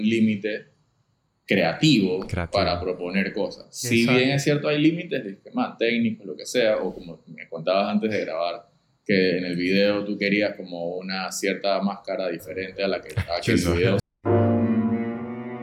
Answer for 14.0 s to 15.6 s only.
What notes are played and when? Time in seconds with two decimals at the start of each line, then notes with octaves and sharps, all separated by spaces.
14.25 G#2 F#3 A#3 D4 F4
14.57 A2
14.88 A#2
15.21 B2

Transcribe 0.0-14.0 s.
límite creativo, Creativo. para proponer cosas. Si Exacto. bien es cierto, hay límites de esquema técnicos, lo que sea, o como me contabas antes de grabar, que en el video tú querías como una cierta máscara diferente a la que, a que el video